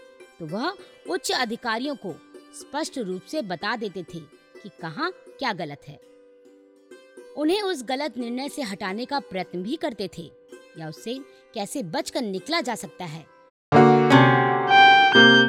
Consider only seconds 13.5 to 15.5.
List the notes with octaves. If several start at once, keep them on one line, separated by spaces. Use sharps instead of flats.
D3 A#3 F#4
C3 C#4
G5
C3 A#3 G6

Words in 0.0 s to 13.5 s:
तो वह उच्च अधिकारियों को स्पष्ट रूप से बता देते थे कि कहाँ क्या गलत है? उन्हें उस गलत निर्णय से हटाने का प्रयत्न भी करते थे, या उससे कैसे बचकर निकला जा सकता है,